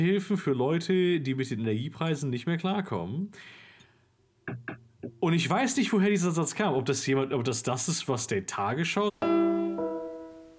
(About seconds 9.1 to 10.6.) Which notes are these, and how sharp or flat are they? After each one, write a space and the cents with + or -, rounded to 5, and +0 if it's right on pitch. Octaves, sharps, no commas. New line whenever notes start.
G3 +0 E4 +30
E4 -25 B4 -25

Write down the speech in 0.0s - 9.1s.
Hilfen für Leute, die mit den Energiepreisen nicht mehr klarkommen. Und ich weiß nicht, woher dieser Satz kam. Ob das jemand, ob das das ist, was der Tagesschau